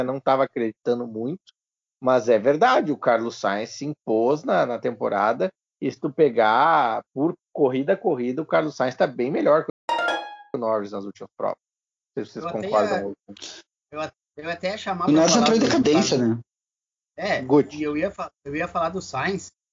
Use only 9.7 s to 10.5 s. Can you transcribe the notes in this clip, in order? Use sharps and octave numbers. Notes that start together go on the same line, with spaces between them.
A#5
F5
G#5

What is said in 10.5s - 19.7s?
o Norris nas últimas provas. Não sei se vocês eu concordam. Até, eu, eu até ia chamar. O Norris entrou em decadência, né? É, Good. e eu ia, eu ia falar do Sainz,